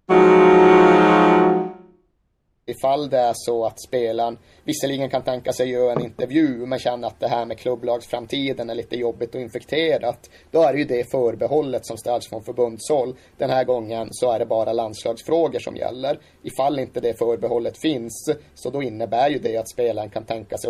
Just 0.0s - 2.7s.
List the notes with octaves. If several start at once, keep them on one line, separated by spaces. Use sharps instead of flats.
F3 F#3 G#3 D#4 F4 F#4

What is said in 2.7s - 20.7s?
Ifall det är så att spelaren visserligen kan tänka sig göra en intervju men känner att det här med klubblagsframtiden är lite jobbigt och infekterat. Då är det ju det förbehållet som ställs från förbundshåll. Den här gången så är det bara landslagsfrågor som gäller. Ifall inte det förbehållet finns så då innebär ju det att spelaren kan tänka sig